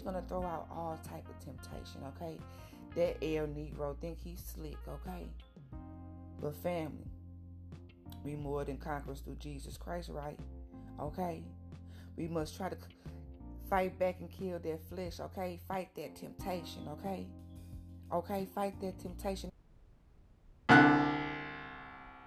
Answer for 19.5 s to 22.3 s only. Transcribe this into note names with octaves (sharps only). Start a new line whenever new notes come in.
C2 D3 F#6